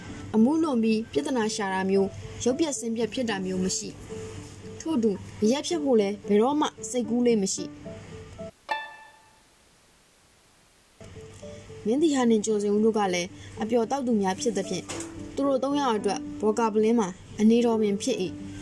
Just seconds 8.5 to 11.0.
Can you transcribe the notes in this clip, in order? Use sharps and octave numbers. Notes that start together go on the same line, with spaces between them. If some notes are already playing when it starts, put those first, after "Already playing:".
D5 A5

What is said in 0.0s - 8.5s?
အမှုလွန်ပြီးပြဿနာရှာတာမျိုးရုပ်ပြက်ဆင်းပြက်ဖြစ်တာမျိုးမရှိထို့တူရက်ဖြစ်ဖို့လဲဘယ်တော့မှစိတ်ကူးလေးမရှိ